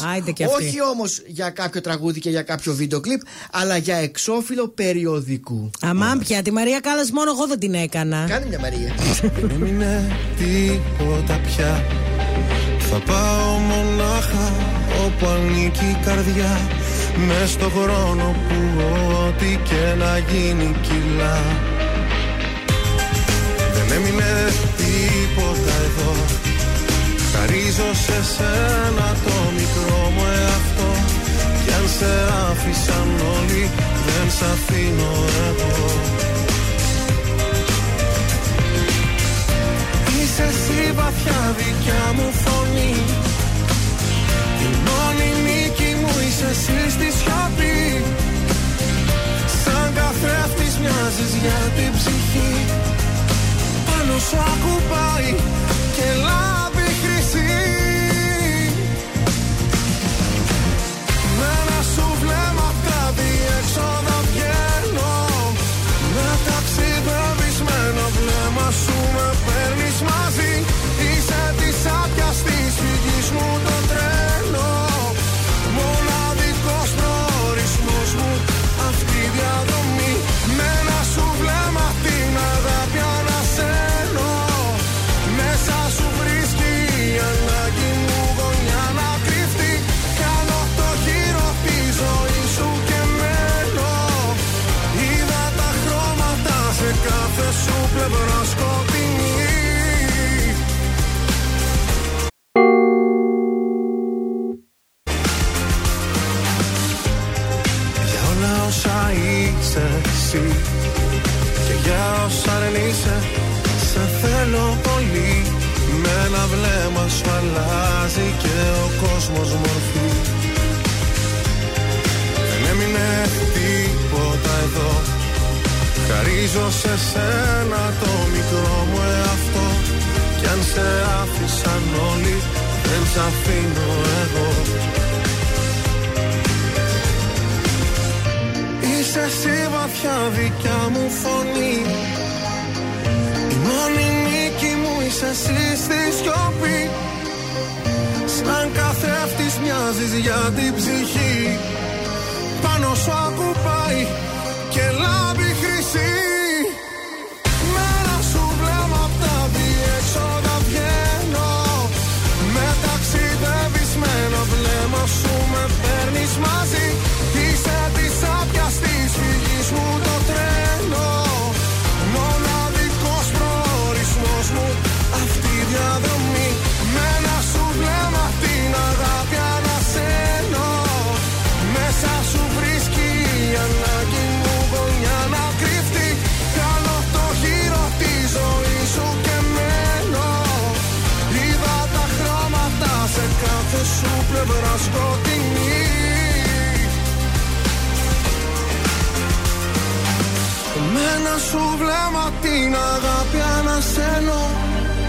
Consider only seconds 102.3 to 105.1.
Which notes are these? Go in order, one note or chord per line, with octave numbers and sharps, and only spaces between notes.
A#3 F#4 G4 C7